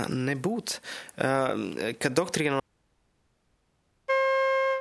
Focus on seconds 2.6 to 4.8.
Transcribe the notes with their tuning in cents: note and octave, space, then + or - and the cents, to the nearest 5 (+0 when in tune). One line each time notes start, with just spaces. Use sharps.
C5 +35